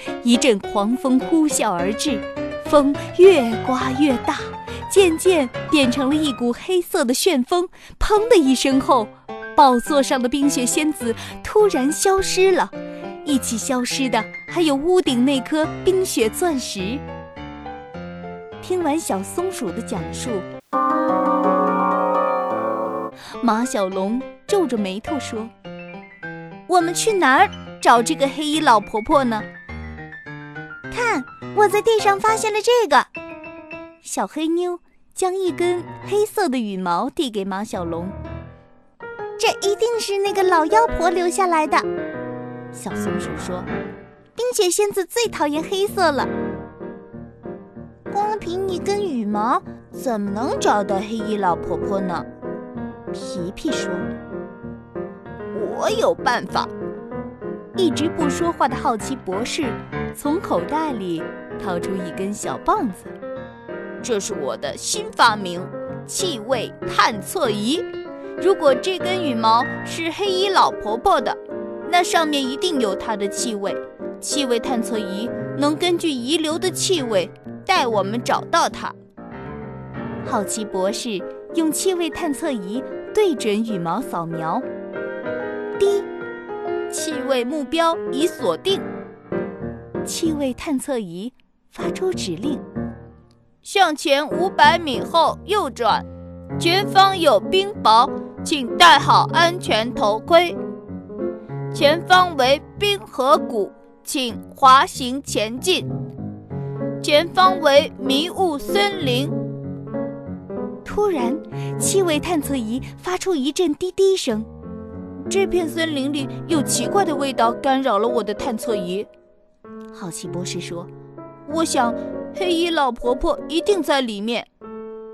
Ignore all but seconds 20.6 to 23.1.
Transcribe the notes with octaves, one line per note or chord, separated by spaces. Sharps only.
C4 D4
D#4
F#3 D4
D4
F#3 G#4
A#4
C4
D#5
F#3 D5
A2
A3